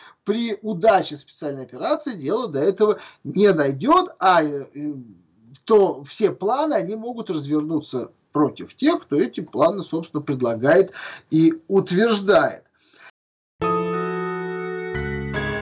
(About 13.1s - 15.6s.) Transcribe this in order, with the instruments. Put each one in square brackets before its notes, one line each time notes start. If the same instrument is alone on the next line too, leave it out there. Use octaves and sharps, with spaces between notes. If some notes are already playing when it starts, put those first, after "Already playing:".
[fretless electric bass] F3 [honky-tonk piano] E4 [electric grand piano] A4 D#6
[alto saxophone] F#4
[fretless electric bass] C#2 [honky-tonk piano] F#6 B6
[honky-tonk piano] G#1 G#3 G#6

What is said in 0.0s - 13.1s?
при удаче специальной операции дело до этого не дойдет, а э, то все планы, они могут развернуться против тех, кто эти планы, собственно, предлагает и утверждает.